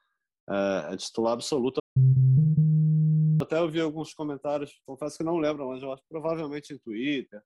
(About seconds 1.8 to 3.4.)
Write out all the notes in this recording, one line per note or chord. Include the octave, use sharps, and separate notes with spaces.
C3
C3
D#3
D#3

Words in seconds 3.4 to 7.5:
Até eu vi alguns comentários, confesso que não lembro, mas eu acho provavelmente em Twitter,